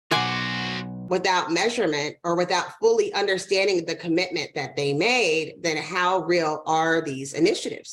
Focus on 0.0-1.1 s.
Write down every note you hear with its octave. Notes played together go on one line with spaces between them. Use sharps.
B1 F#4 C5 F#5 G#5 C6 D6